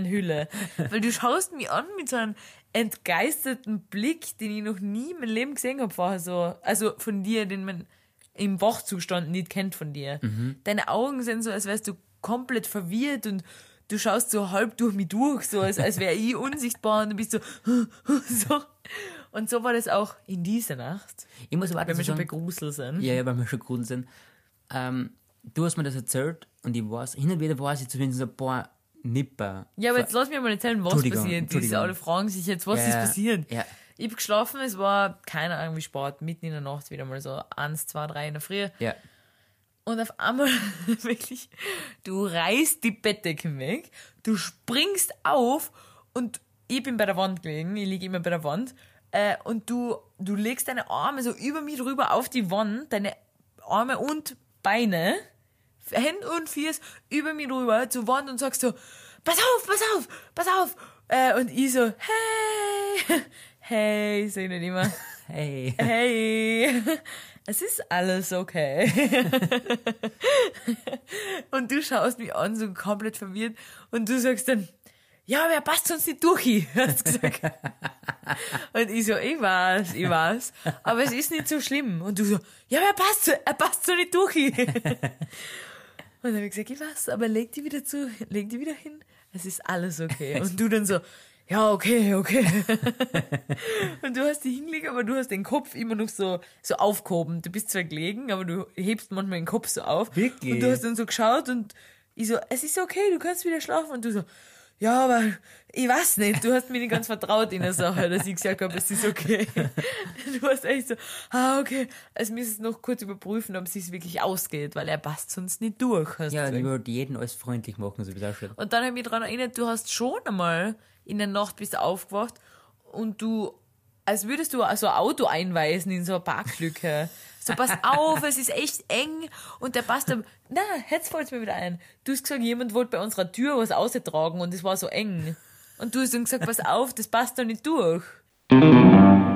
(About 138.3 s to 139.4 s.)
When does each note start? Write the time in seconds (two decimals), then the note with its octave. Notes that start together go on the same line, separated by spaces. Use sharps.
138.52 C3
138.62 D#3
138.72 B2
138.82 F#2
138.92 G2